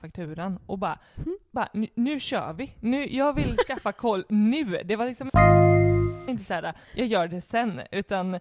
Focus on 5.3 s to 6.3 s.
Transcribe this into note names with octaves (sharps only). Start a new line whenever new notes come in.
G#1 F4 D#5 C7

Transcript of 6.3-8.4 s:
inte så här, jag gör det sen, utan